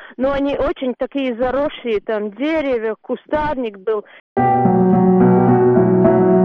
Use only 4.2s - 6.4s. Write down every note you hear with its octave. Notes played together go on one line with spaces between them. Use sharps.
B2 G4
F#3
F#3
B2
G4
B2 F#4
F#3 E4
F#3 E4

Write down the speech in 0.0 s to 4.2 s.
Но они очень такие заросшие, там деревья, кустарник был.